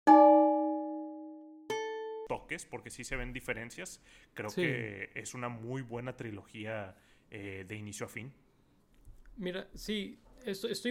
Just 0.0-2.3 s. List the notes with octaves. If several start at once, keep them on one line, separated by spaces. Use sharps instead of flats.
D#4 D5 G#5
A4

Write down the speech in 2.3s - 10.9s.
toques, porque sí se ven diferencias, creo que es una muy buena trilogía eh, de inicio a fin. Mira, sí, estoy